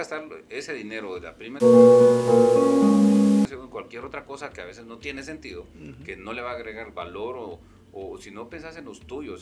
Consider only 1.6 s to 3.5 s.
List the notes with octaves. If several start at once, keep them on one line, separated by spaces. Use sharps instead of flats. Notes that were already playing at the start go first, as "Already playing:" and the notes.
Already playing: B2 A#3
A#2
B3
A#2
C#4
G#3
G#4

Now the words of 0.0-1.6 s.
gastar ese dinero de la prima